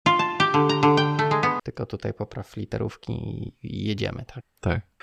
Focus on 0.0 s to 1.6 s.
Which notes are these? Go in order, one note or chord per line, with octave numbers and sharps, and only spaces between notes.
F4
A5
G4
D3
A#5
D3
G5
A3
G#3
B3